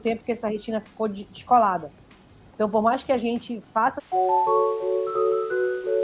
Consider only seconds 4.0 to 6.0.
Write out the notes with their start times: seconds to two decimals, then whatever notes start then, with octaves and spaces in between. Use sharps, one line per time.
4.12 F#4 C#5 F#5
4.29 A5
4.46 F#4 A4 C#5 C#6
4.80 F#4 A4 C#5
5.07 E6
5.15 F#4 A4 C#5 D#6
5.32 E6
5.50 F#4 B4 F#6
5.84 F#4 A4 C#5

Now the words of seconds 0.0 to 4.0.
tempo que essa retina ficou descolada. Então, por mais que a gente faça